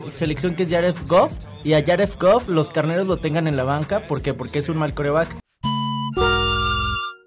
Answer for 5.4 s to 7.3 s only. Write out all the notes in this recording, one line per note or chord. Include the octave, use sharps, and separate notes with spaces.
C#3 A3 B5
E1 B1 G#2 F#4 A#4 D6 F6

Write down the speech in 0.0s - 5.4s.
selección que es Jared Goff y a Jared Goff los carneros lo tengan en la banca, ¿por qué? Porque es un mal coreback.